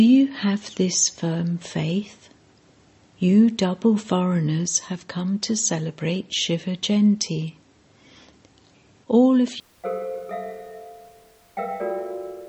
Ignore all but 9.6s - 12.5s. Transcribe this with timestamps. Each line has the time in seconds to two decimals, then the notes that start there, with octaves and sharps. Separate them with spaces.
9.84 G4 A4 A#4 C5 F5
10.29 A4 E5 F5
11.57 A#4 B4 E5 F5 G5
11.80 F4 F#4 A4 A#4 D5